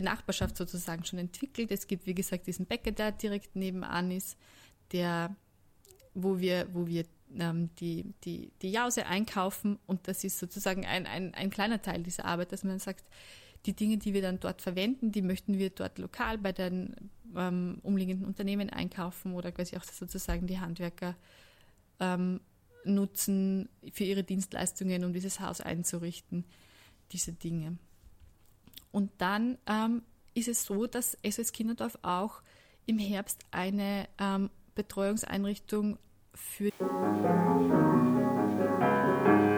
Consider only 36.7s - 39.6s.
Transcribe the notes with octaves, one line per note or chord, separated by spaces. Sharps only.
F#3 C#4
G#2
F3 G#3
F2
D#3 F#3 A#3 D#4
B2
G#3 C#4
G#2
F#3 C#4
C#2
C#3 F#3
G#2